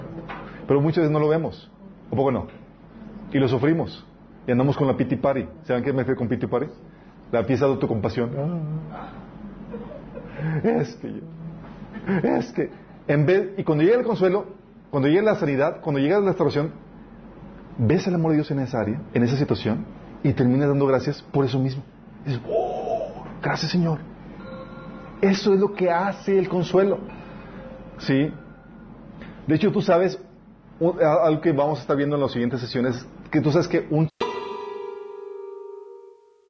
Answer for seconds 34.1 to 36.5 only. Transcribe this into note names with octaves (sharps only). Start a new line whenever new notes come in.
G4 G#4 A#4 B5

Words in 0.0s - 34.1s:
Pero muchas veces no lo vemos. ¿O poco no? Y lo sufrimos. Y andamos con la pity party. ¿Saben qué me refiero con pity party? La pieza de autocompasión. Ah. Es que yo. Es que. En vez, y cuando llega el consuelo, cuando llega la sanidad, cuando llega la restauración, ves el amor de Dios en esa área, en esa situación, y terminas dando gracias por eso mismo. Dices, oh, gracias Señor. Eso es lo que hace el consuelo. ¿Sí? De hecho, tú sabes, algo que vamos a estar viendo en las siguientes sesiones, que tú sabes que un